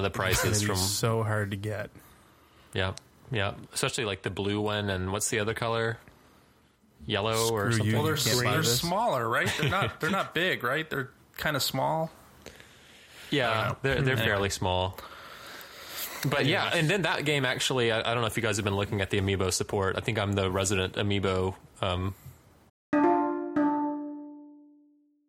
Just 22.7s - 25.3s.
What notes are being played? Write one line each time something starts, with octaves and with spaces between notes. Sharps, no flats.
D4
F4
D4